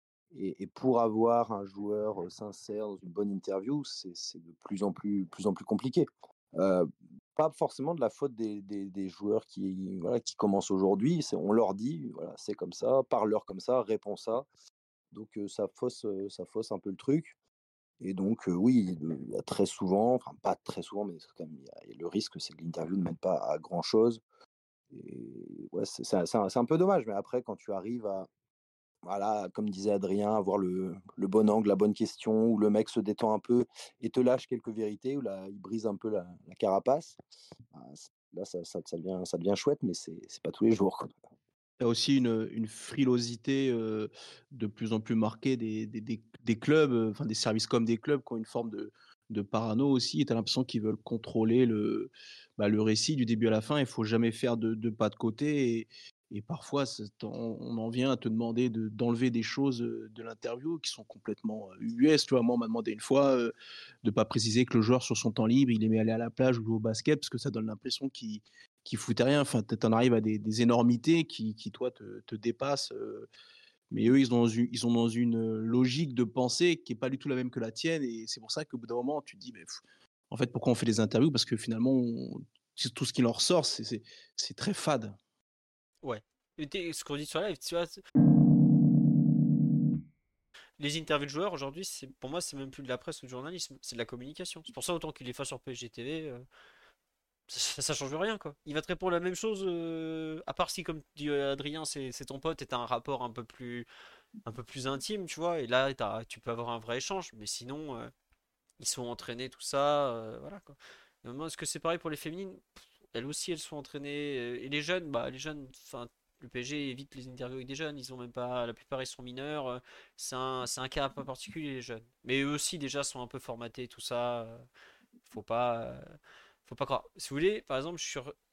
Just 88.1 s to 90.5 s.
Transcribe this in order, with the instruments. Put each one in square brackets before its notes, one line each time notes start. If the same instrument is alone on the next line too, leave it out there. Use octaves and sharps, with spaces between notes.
[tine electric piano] D3 D#3 F#3 A#3 C4 D4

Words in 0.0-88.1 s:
Et, pour avoir un joueur sincère dans une bonne interview, c'est de plus en plus, plus en plus compliqué. Euh, pas forcément de la faute des, joueurs qui, voilà, qui commencent aujourd'hui. On leur dit, voilà, c'est comme ça, parle-leur comme ça, réponds ça. Donc ça, fausse, ça fausse un peu le truc. Et donc, oui, y a très souvent, enfin pas très souvent, mais le risque, c'est que l'interview ne mène pas à grand-chose. Et ouais, c'est un peu dommage, mais après, quand tu arrives à, voilà, comme disait Adrien, avoir le, bon angle, la bonne question, où le mec se détend un peu et te lâche quelques vérités, où il brise un peu la, carapace. Bah, là, ça, devient, chouette, mais c'est pas tous les jours. Y a aussi une, frilosité euh, de plus en plus marquée des, clubs, euh, enfin des services comme des clubs qui ont une forme de, parano aussi. Tu as l'impression qu'ils veulent contrôler le, bah, le récit du début à la fin. Il faut jamais faire de, pas de côté. Et, parfois, on en vient à te demander d'enlever des choses euh, de l'interview qui sont complètement US. Tu vois, moi, on m'a demandé une fois de pas préciser que le joueur, sur son temps libre, il aimait aller à la plage ou jouer au basket parce que ça donne l'impression qu'il qu foutait rien. Enfin, tu en arrives à des, énormités qui, qui, toi, te, te dépassent. mais eux, ils sont, dans une, ils sont dans une logique de pensée qui est pas du tout la même que la tienne. Et c'est pour ça qu'au bout d'un moment, tu te dis, mais, en fait, pourquoi on fait des interviews? Parce que finalement, tout ce qui leur sort, c'est très fade. Ouais. ce qu'on dit sur live, tu vois,